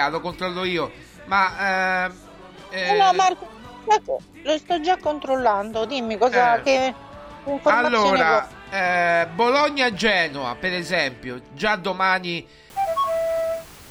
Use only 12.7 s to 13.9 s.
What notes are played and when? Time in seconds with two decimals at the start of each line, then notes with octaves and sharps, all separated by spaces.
12.77 G5
12.87 E5
12.96 C#6
13.06 E5